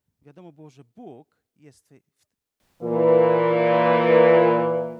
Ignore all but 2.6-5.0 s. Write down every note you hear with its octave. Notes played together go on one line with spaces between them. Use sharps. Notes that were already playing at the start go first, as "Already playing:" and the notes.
A#2 E3